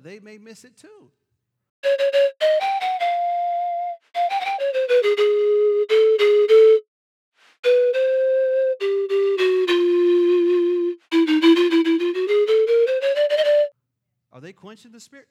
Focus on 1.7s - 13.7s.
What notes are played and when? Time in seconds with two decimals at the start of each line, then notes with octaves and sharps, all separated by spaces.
1.84 C#5
1.99 C#5
2.13 C#5
2.41 D#5
2.61 G5
2.81 F#5
3.00 F5
4.15 F5
4.30 G5
4.41 F#5
4.45 G5
4.59 C#5
4.74 C5
4.89 B4
5.03 G#4
5.17 G#4
5.89 A4
6.19 G#4
6.48 A4
7.64 B4
7.94 C5
8.80 G4
9.09 G4
9.38 F#4
9.68 F4
11.12 E4
11.27 D#4
11.42 E4
11.56 F4
11.71 E4
11.85 E4
11.99 F4
12.14 F#4
12.28 G#4
12.47 A4
12.67 A#4
12.87 C5
13.01 C#5
13.16 D5
13.30 D5
13.37 D#5
13.44 D5